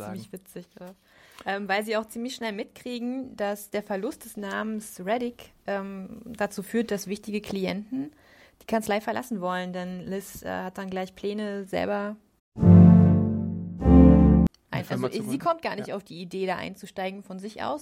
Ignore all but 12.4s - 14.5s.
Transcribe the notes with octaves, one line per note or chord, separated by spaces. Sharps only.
G1 G2 D3 F3 A3
D2 D3 F3 C4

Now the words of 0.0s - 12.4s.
sagen. ziemlich witzig. Ja. Ähm, weil sie auch ziemlich schnell mitkriegen, dass der Verlust des Namens Reddick ähm, dazu führt, dass wichtige Klienten die Kanzlei verlassen wollen, denn Liz äh, hat dann gleich Pläne selber.